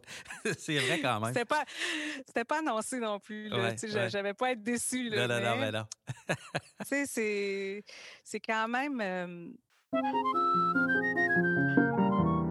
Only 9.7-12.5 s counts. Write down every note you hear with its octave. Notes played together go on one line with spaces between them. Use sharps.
C4 E5
G#5
G#4 A#5
C6
F4 E6
F3
C4 F6
G6
G#4
A#6
F4 A#6
G#6
F3
G6
C#3
A#3
G#5
G3 A#5
C6
E2
C#6